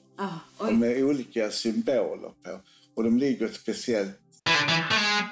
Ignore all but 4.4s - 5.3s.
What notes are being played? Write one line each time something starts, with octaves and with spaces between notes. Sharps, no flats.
E3
D3
E3
A3
G#3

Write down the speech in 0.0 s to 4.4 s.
Ah, De oj. är olika symboler på. Och de ligger i ett speciellt